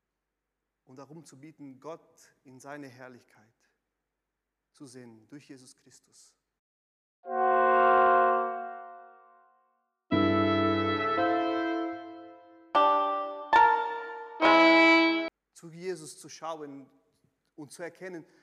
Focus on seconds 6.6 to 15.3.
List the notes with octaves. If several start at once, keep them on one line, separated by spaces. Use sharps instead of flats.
A#3 F#4 C5 F5
G2 C#3 E4 A4 E5
E4 C5 F5
D4 G4
A#4 A5
G#3 C4 E4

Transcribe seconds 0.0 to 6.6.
um darum zu bieten, Gott in seine Herrlichkeit zu sehen durch Jesus Christus.